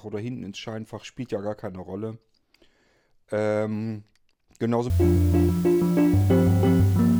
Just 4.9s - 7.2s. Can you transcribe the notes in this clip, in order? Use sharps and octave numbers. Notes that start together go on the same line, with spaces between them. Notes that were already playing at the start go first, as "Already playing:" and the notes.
Already playing: F2
F3 D4 F4
F2
F3 D4 F4
F3
D4 F4
F3
D4 F4
G2
F3 C4 G4
G2
F3 C4 G4
G2
F3 A#3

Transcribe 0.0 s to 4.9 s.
oder hinten ins Scheinfach, spielt ja gar keine Rolle. Ähm, genauso